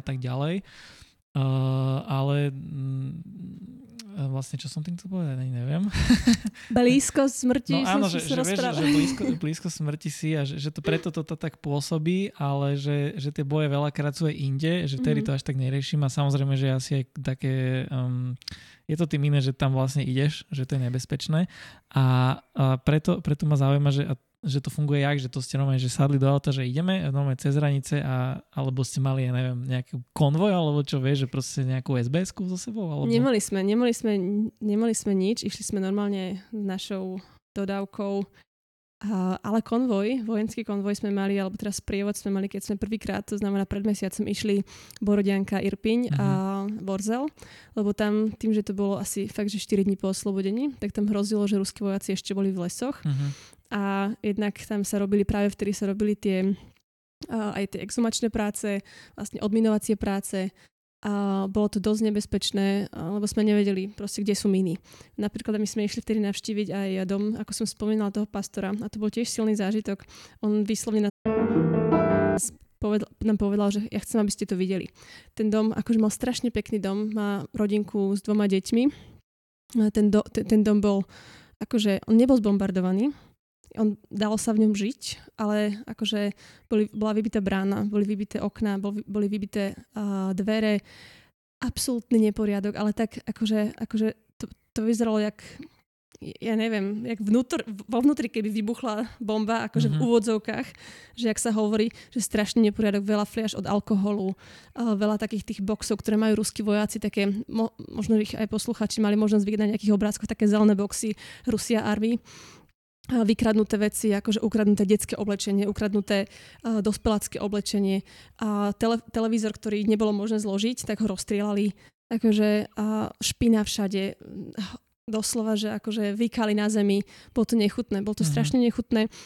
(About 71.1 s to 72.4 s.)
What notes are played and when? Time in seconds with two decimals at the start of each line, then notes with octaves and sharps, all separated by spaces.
71.25 A3
71.37 G2 A#3
71.55 E3
71.73 A3
71.92 G2 E4
72.10 G2